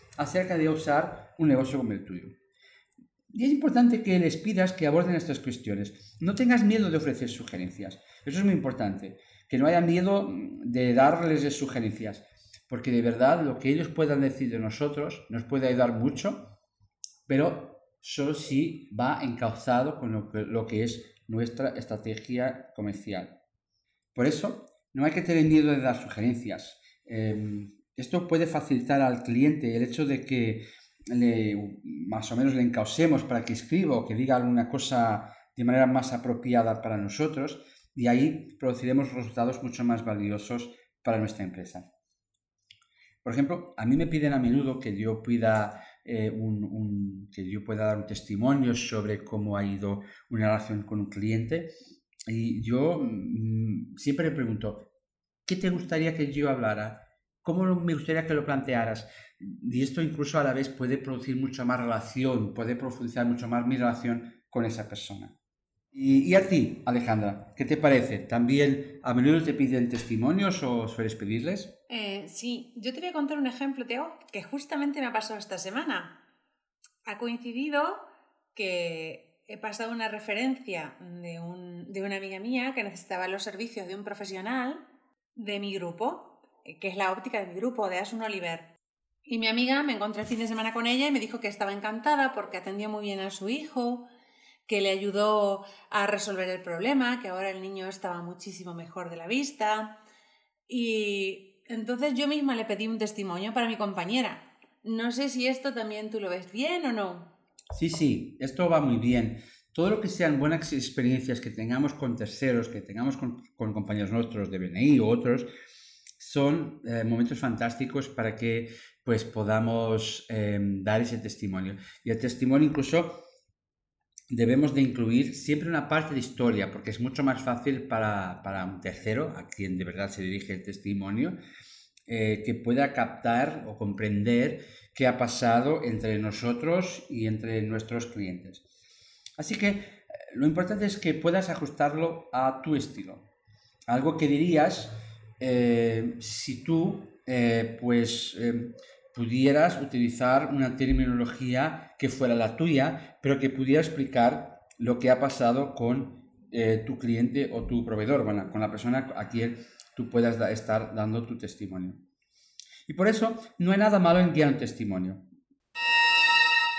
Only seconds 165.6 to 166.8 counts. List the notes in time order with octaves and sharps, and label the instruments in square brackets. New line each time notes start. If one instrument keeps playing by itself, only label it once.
[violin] A#5 E6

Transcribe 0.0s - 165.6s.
acerca de usar un negocio como el tuyo. Y es importante que les pidas que aborden estas cuestiones. No tengas miedo de ofrecer sugerencias. Eso es muy importante. Que no haya miedo de darles sugerencias. porque de verdad lo que ellos puedan decir de nosotros nos puede ayudar mucho, pero solo si va encauzado con lo que, es nuestra estrategia comercial. Por eso, no hay que tener miedo de dar sugerencias. Em, esto puede facilitar al cliente el hecho de que le, más o menos le encausemos para que escriba o que diga alguna cosa de manera más apropiada para nosotros y ahí produciremos resultados mucho más valiosos para nuestra empresa. Por ejemplo, a mí me piden a menudo que yo pueda, eh, que yo pueda dar un testimonio sobre cómo ha ido una relación con un cliente y yo mm, siempre le pregunto, ¿qué te gustaría que yo hablara? ¿Cómo me gustaría que lo plantearas? Y esto incluso a la vez puede producir mucha más relación, puede profundizar mucho más mi relación con esa persona. Y, a ti, Alejandra, ¿qué te parece? ¿También a menudo te piden testimonios o sueles pedirles? Eh, sí, yo te voy a contar un ejemplo, Teo, que justamente me ha pasado esta semana. Ha coincidido que he pasado una referencia de, de una amiga mía que necesitaba los servicios de un profesional de mi grupo, que es la óptica de mi grupo, de Asun Oliver. Y mi amiga me encontré el fin de semana con ella y me dijo que estaba encantada porque atendió muy bien a su hijo, que le ayudó a resolver el problema, que ahora el niño estaba muchísimo mejor de la vista. Y entonces yo misma le pedí un testimonio para mi compañera. No sé si esto también tú lo ves bien o no. Sí, sí, esto va muy bien. Todo lo que sean buenas experiencias que tengamos con terceros, que tengamos con, compañeros nuestros de BNI u otros, son eh, momentos fantásticos para que pues podamos eh, dar ese testimonio. Y el testimonio incluso debemos de incluir siempre una parte de historia, porque es mucho más fácil para, un tercero, a quien de verdad se dirige el testimonio, eh, que pueda captar o comprender qué ha pasado entre nosotros y entre nuestros clientes. Así que eh, lo importante es que puedas ajustarlo a tu estilo. Algo que dirías eh, si tú, pues, pudieras utilizar una terminología que fuera la tuya, pero que pudiera explicar lo que ha pasado con eh, tu cliente o tu proveedor, bueno, con la persona a quien tú puedas estar dando tu testimonio. Y por eso no hay nada malo en guiar un testimonio.